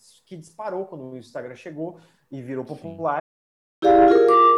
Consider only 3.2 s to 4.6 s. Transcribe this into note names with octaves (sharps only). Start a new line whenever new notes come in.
E4 G4 G#4 D5 F5
F4 G#4 A#4
D6